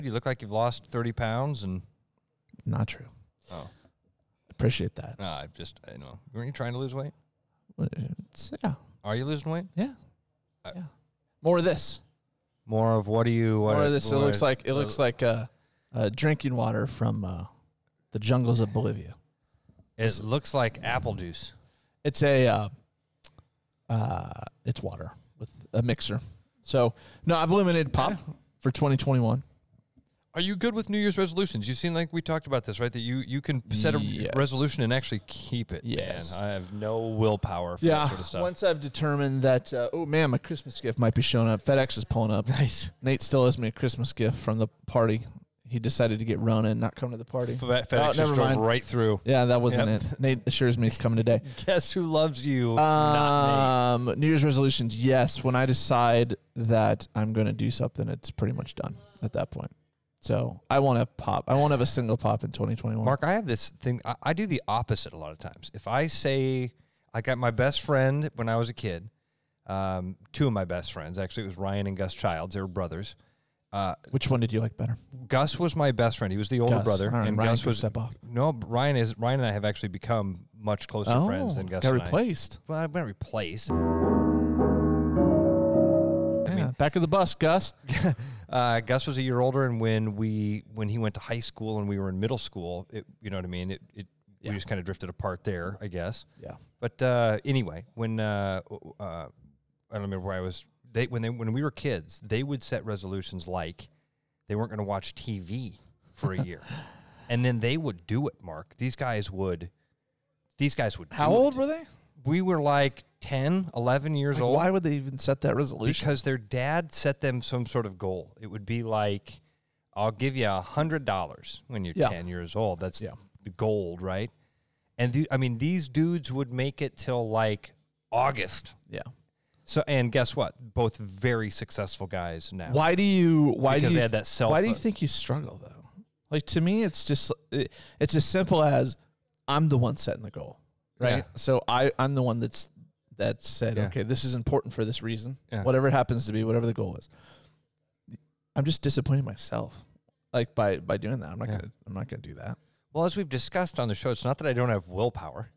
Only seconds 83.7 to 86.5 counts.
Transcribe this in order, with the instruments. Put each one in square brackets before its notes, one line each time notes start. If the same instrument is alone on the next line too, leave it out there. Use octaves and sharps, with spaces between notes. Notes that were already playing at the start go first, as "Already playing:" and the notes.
Already playing: [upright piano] E2 D#3 G3 B3
D#2 D#3 G#3 B3
D#2 D#3 G#3 B3
G2 E3 A#3 C#4 C#5
D#5
C#5
C#5
G2 E3 A#3 C#4 D#5
D#5
C#5
C#5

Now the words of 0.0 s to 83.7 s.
You look like you've lost thirty pounds and Not true. Oh. Appreciate that. uh, I just I know. Weren't you trying to lose weight? It's- yeah, Are you losing weight? yeah, yeah. More of this. More of what do you? What More of this. It looks like it looks like uh, uh, drinking water from uh, the jungles of Bolivia. It looks like apple juice. It's a uh, uh, it's water with a mixer. So no, I've eliminated pop for 2021. Are you good with New Year's resolutions? You seem like we talked about this, right? That you you can set a Yes. resolution and actually keep it. Yes. man. I have no willpower for Yeah. that sort of stuff. Once I've determined that, uh, oh man, my Christmas gift might be showing up. FedEx is pulling up. Nice. Nate still owes me a Christmas gift from the party. He decided to get Rona and not come to the party. Fe- Oh, FedEx never just drove mind. right through. Yeah, that wasn't Yep. it. Nate assures me it's coming today. Guess who loves you? Not Um, New Year's resolutions. Yes, when I decide that I'm going to do something, it's pretty much done at that point. So I want to pop. I won't have a single pop in 2021. Mark, I have this thing. I, I do the opposite a lot of times. If I say I got my best friend when I was a kid, um, two of my best friends actually, it was Ryan and Gus Childs. They were brothers. Uh, Which one did you like better? Gus was my best friend. He was the older Gus. brother, All right, and Ryan Gus can was step off. no. Ryan is Ryan and I have actually become much closer friends than Gus. Oh, got and I. replaced. Well, I've been replaced.